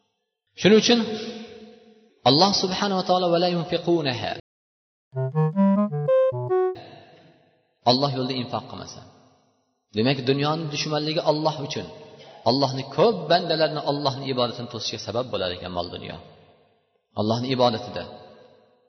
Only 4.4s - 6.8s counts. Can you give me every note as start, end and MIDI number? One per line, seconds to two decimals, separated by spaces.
5.15 5.27 48
5.34 5.47 51
5.55 5.76 55
5.76 5.85 56
5.90 6.05 50
6.08 6.28 72
6.32 6.48 47
6.50 6.69 66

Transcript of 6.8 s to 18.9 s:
olloh yo'lida infoq qilmasa. Demak dunyoni dushmanligi olloh uchun. Allohni ko'p bandalarni ollohni ibodatini to'sishga sabab bo'lar ekan mol dunyo. Allohni ibodatida.